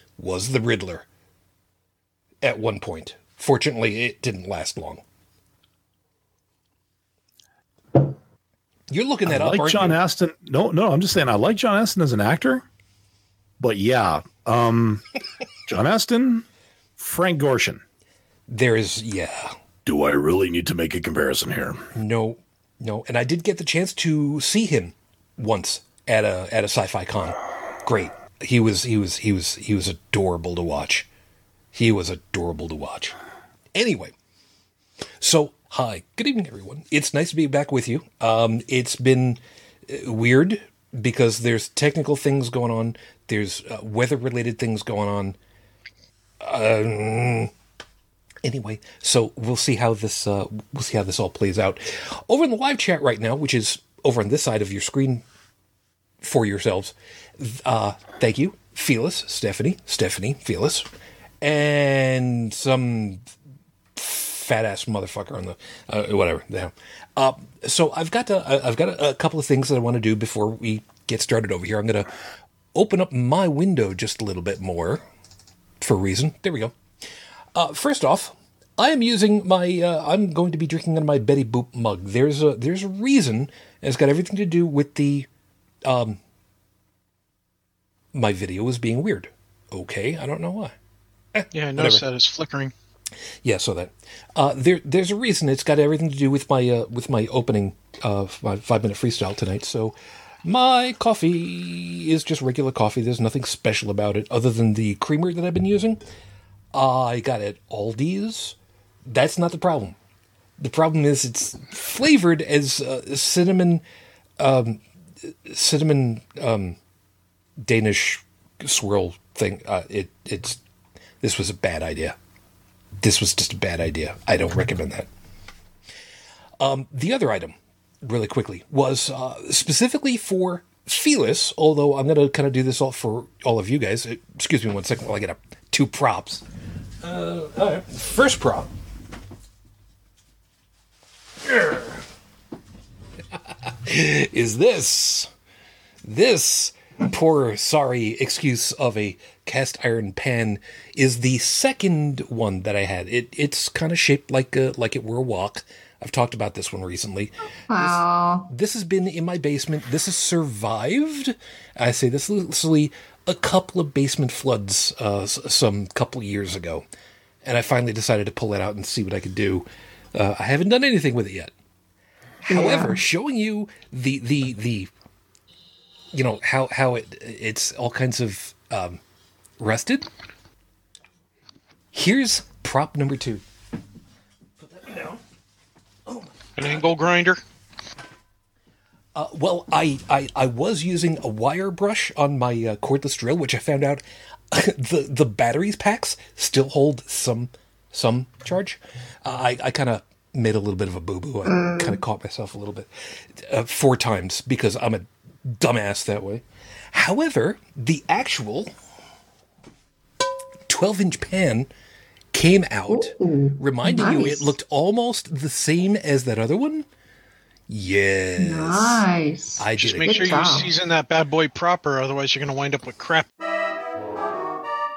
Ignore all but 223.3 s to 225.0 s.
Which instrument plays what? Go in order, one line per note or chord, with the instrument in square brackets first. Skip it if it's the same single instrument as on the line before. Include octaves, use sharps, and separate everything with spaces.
[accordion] G3 E4 D#5 E5 B5 E6
B3 E4
F2 G#2
F3 G3 E4 G4 G#4
C3 D#3 F#4
D5 A#5